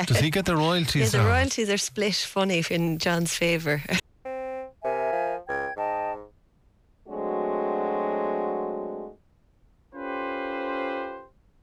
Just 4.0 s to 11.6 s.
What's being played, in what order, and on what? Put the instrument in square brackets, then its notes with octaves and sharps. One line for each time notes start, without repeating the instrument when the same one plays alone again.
[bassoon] C4
[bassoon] C3 [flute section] A#4 E5 G#5
[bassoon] F3
[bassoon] C#2 [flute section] G5 G#6
[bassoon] G#2 [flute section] D#5 G5 A5
[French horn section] F#3 G#3 A3 C4 D4 F#4
[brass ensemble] C#4 F4 G4 A4 B4 C5